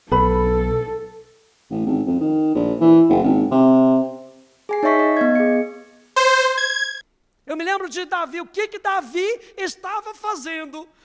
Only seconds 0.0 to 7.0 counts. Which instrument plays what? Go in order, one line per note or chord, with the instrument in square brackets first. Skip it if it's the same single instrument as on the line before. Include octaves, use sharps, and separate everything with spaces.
[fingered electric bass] B1 [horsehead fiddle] A4 [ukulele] B4 B5
[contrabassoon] A1
G#1
F2
D#3
A#1
E3
F#1
G#1
C3
[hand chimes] G#4 G#5 C7
D#4 C#5 D#5 E5 C#6 B6
D#5
B3 D#5 G#6
G#4 C#7
[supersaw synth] C5
G#6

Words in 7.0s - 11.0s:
Eu me lembro de Davi, o que que Davi estava fazendo